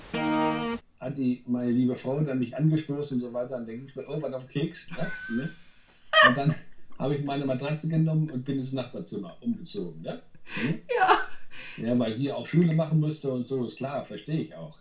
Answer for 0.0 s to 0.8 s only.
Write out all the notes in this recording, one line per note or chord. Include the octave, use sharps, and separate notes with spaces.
D#3 A#3 D#4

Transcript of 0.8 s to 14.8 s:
hat die, meine liebe Frau dann mich angestoßen und so weiter. Dann denke ich mir irgendwann auf Keks. Ne? Und dann habe ich meine Matratze genommen und bin ins Nachbarzimmer umgezogen. Ne? Hm? ja, Ja, weil sie auch Schule machen musste und so, ist klar, verstehe ich auch.